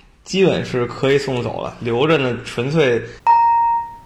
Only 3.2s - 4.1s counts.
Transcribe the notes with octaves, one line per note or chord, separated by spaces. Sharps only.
A#5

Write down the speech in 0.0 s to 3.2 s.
基本是可以送走了，留着呢纯粹